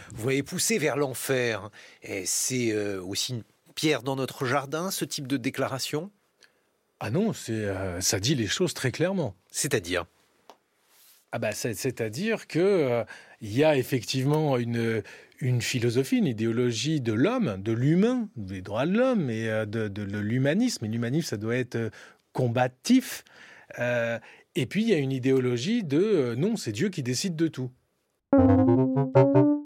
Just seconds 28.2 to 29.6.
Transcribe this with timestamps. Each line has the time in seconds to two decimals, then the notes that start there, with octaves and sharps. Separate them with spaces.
28.33 C#4
28.38 F#2 C4
28.48 G2
28.57 G#2
28.67 A#2
28.77 C3
28.96 C#3
29.15 C3 C#4
29.35 C3 D4